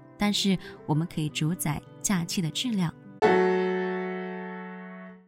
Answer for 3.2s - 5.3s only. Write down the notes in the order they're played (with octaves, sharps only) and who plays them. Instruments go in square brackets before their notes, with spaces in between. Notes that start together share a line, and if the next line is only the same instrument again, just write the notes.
[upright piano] F#3 A3 F#4 A4